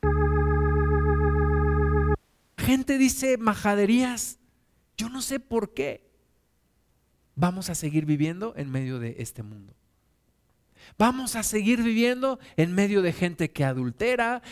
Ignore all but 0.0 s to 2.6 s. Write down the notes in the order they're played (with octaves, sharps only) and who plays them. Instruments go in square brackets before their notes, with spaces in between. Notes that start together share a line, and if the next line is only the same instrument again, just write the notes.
[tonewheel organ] D2 G#4